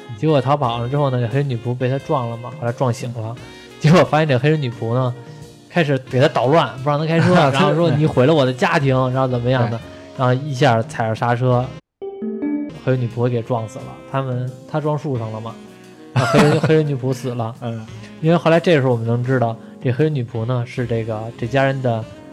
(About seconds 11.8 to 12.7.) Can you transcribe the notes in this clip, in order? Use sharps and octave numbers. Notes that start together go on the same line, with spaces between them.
G4
A3
D4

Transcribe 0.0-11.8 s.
结果逃跑了之后呢，这黑人女仆被他撞了嘛，后来撞醒了，结果发现这黑人女仆呢开始给他捣乱，不让他开车， 然后说你毁了我的家庭，然后怎么样的，然后一下踩着刹车，